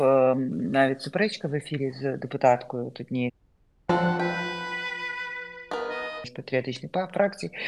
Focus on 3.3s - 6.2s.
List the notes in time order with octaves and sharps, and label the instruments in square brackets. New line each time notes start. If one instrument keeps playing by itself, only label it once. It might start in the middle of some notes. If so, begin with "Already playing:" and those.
[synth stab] F3 [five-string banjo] C4 D4 A4 [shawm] F#5
[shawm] B4 [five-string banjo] G5
[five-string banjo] B3 A#4
[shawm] D#5